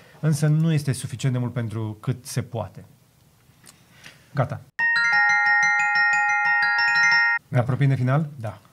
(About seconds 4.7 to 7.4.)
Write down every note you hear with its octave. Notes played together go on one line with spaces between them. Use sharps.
A#5 A#6
F6 G#6
C7
G#5 A#6
F6 C7
G#5 A#6
F6 C7
G#5 D#7
F6 A#6
G#5 D#7
F6 C7
A#5 A#6
F6 G#6
A#5 A#6
D#7
F6 A#6
C7
A#5 A#6